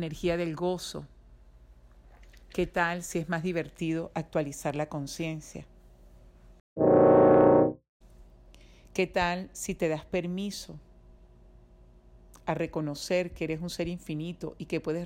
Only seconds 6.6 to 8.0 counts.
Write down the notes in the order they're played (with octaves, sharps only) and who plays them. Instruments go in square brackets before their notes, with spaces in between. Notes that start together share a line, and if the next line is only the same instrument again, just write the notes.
[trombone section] B1 G2 D#3 F#3 A3 C5